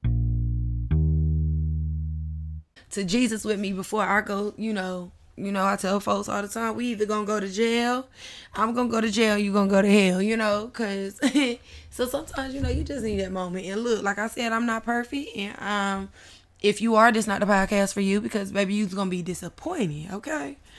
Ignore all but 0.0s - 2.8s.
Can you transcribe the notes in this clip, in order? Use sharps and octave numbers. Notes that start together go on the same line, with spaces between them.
A#1
D#2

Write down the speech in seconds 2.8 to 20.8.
to jesus with me before i go you know you know i tell folks all the time we either gonna go to jail i'm gonna go to jail you gonna go to hell you know because so sometimes you know you just need that moment. And look like i said i'm not perfect and um if you are this not the podcast for you because baby you're gonna be disappointed okay?